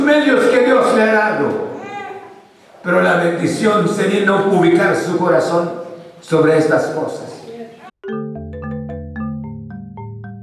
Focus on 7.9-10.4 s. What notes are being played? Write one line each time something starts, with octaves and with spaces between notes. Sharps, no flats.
G4
D3 A3 A4
E2
B4
D3 A3
B4
E2 B4
D3 A3
A2
G3
A2
G3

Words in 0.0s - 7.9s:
medios que Dios le ha dado. Pero la bendición sería no ubicar su corazón sobre estas cosas.